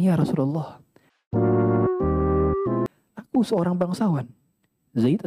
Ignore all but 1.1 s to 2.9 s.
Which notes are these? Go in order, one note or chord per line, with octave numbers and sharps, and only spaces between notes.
A2 F#3 A#3 D4 F4 F#4
D#2 D#3 G3 C4 G4
B2 G#3 C4 E4 F4